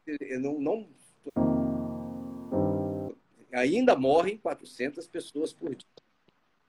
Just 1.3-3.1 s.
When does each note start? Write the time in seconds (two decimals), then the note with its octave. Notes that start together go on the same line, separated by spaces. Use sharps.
1.36 F2 C3 D#3 A#3
2.51 G2 D#3 G3 C4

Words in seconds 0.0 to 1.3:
eu não, não,